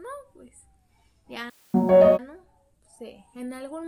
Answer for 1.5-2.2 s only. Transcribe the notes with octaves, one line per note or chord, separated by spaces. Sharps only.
F#3
C#5
D#5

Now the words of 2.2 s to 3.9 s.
no. Sí. En algún